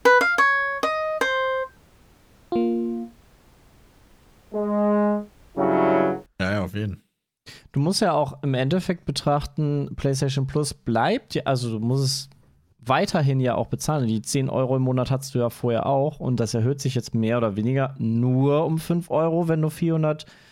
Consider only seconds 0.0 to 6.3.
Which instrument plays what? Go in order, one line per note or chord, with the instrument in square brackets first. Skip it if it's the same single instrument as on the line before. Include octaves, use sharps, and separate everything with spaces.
[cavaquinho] B4
F5
C#5
D#5
C5
[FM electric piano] A#3 F4
[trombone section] G#3
G2 C#3 F#3 E4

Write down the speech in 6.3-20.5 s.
Ja, ja, auf jeden. Du musst ja auch im Endeffekt betrachten, PlayStation Plus bleibt, ja- also du musst es weiterhin ja auch bezahlen. Die 10 Euro im Monat hattest du ja vorher auch und das erhöht sich jetzt mehr oder weniger nur um 5 Euro, wenn du 400